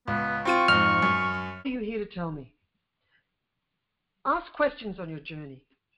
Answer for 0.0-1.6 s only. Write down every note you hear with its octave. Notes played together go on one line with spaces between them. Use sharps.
C#2 B3
C4 F4 C#6 D#7
F2 G#2 F6
F#2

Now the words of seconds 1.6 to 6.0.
are you here to tell me? Ask questions on your journey